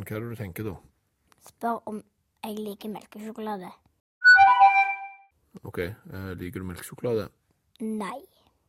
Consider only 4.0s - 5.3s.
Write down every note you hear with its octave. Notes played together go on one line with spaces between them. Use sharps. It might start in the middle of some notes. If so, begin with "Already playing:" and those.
F#6
G5
B5
G5